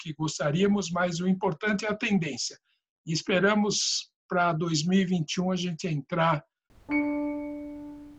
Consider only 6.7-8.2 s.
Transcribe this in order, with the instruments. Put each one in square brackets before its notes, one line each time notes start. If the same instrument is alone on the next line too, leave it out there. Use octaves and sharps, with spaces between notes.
[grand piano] D4 C#7